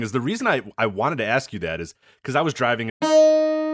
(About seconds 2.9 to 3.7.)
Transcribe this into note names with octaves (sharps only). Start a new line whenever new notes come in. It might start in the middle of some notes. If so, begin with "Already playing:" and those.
D#4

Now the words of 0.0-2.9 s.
Is the reason I I wanted to ask you that is because I was driving